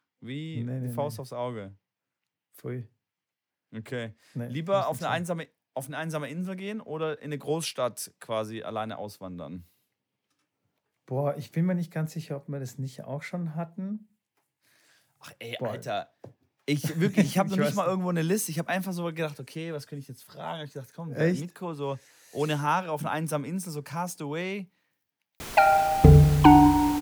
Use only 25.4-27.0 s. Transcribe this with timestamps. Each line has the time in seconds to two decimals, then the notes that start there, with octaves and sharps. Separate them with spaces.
25.57 D#5 G5 F6
26.04 A1 E2 D3
26.44 D4 F#5 A#5